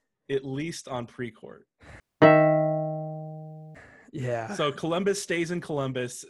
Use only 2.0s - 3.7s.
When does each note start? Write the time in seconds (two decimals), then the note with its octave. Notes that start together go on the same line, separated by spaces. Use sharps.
2.22 D#3 E5